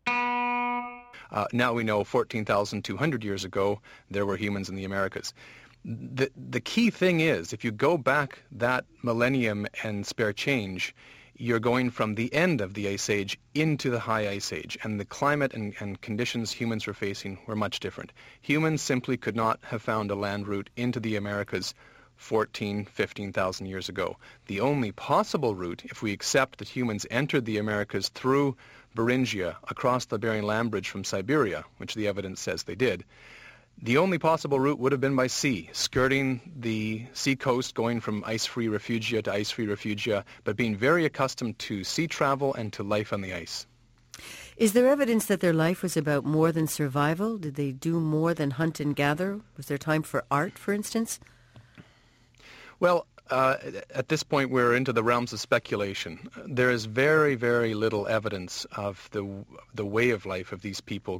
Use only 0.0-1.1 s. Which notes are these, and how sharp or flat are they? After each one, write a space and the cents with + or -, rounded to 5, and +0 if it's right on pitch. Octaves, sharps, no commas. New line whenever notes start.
B3 -25